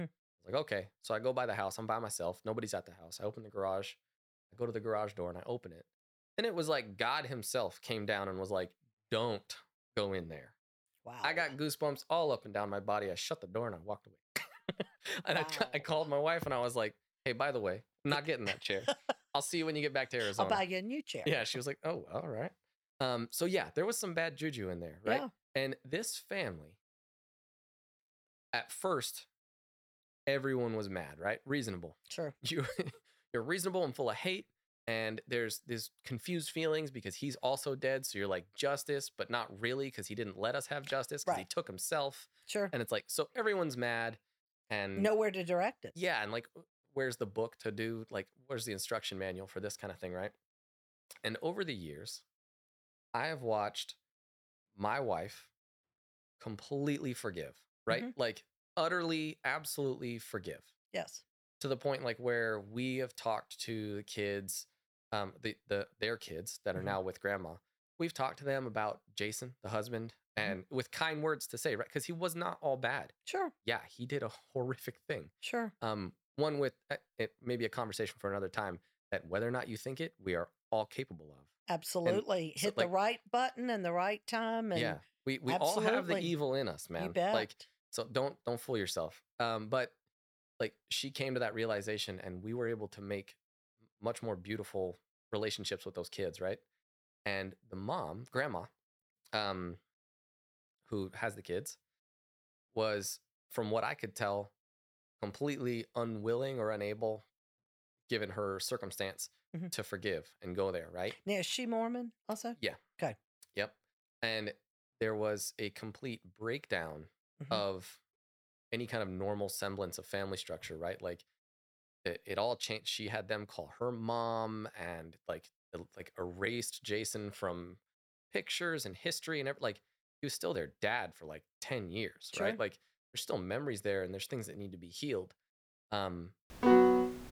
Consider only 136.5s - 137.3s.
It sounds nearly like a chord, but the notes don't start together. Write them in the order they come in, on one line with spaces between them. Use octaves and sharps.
B3 F#4 F#3